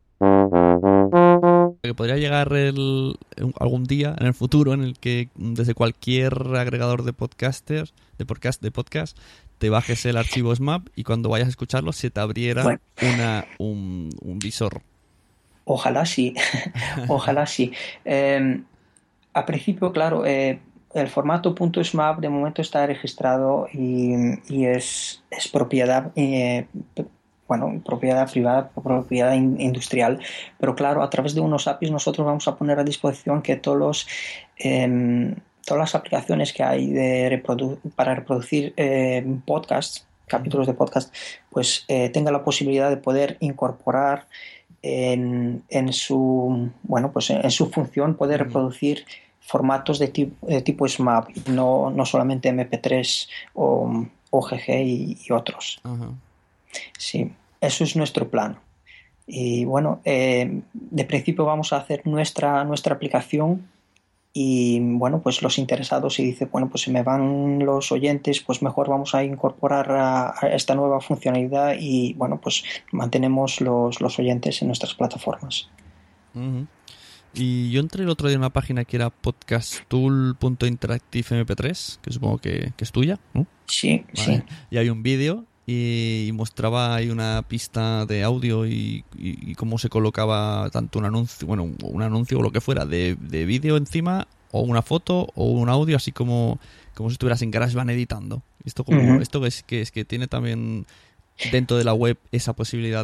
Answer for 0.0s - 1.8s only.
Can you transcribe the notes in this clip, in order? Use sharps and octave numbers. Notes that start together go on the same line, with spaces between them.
G2
F2
G2
F3
F3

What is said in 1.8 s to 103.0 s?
que podría llegar el, algún día en el futuro en el que desde cualquier agregador de podcasters, de podcast, de podcast, te bajes el archivo SMAP y cuando vayas a escucharlo se te abriera una, un, visor. Ojalá sí, ojalá sí. Em, a principio, claro, eh, el formato .smap de momento está registrado y, es, es, propiedad eh, bueno, propiedad privada, propiedad industrial, pero claro, a través de unos APIs nosotros vamos a poner a disposición que todos los, em, todas las aplicaciones que hay de para reproducir em, podcasts, capítulos de podcast, pues eh, tenga la posibilidad de poder incorporar en, en, su bueno pues en, su función poder reproducir formatos de tipo, de tipo SMAP, no, no solamente MP3 o OGG y, otros. Sí, eso es nuestro plan. Y bueno, eh, de principio vamos a hacer nuestra, nuestra aplicación y bueno, pues los interesados si dice, bueno, pues se me van los oyentes, pues mejor vamos a incorporar a, esta nueva funcionalidad y bueno, pues mantenemos los, los oyentes en nuestras plataformas. Y yo entré el otro día en una página que era podcasttool.interactivemp3, que supongo que, es tuya, ¿no? Sí, sí. Y hay un vídeo y, mostraba ahí una pista de audio y, cómo se colocaba tanto un anuncio, bueno, un anuncio o lo que fuera de, de vídeo encima o una foto o un audio así como, como si estuvieras en van editando. Esto como, esto es que es que tiene también dentro de la web esa posibilidad